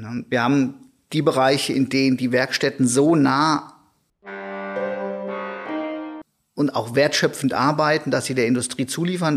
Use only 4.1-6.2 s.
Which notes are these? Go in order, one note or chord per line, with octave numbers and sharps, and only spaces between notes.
G2 A#2 G3
C5
F#2 C#3 A5
A#3 D#4 G5